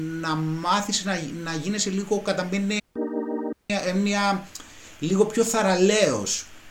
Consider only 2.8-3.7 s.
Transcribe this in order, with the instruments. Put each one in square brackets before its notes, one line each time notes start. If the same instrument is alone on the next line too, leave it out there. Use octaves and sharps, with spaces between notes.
[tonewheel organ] A#3 D4 D#4 G4 A#4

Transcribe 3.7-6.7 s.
μία, λίγο πιο θαραλέος